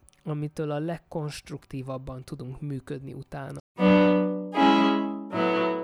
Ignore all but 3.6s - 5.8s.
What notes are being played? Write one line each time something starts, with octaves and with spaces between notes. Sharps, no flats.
F#3 B3 D4
G#3 C#4 E4 G#4
A2 F#3 B3 E4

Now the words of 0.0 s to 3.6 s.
amitől a legkonstruktívabban tudunk működni utána.